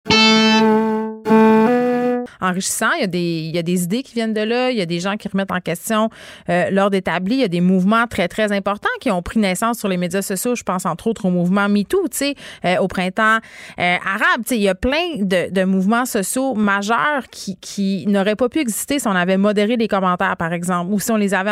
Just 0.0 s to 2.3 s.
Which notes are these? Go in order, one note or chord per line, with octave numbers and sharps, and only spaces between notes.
A3 A4
A3
B3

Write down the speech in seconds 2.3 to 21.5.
enrichissant. Il y a des il y a des idées qui viennent de là. Il y a des gens qui remettent en question euh, l'ordre établi. Il y a des mouvements très très importants qui ont pris naissance sur les médias sociaux. Je pense entre autres au mouvement MeToo tu sais euh, au printemps euh, arabe. Tu sais il y a plein de, de mouvements sociaux majeurs qui qui n'auraient pas pu exister si on avait modéré les commentaires par exemple ou si on les avait